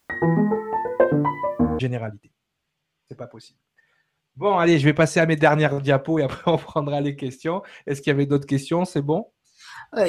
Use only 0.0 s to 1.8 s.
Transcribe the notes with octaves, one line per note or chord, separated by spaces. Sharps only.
A#6
E3
G#3
A4
A5
B4
C5
D3
B5
D5
D#2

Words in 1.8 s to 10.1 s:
généralité. C'est pas possible. Bon, allez, je vais passer à mes dernières diapos et après on prendra les questions. Est-ce qu'il y avait d'autres questions? C'est bon? Euh,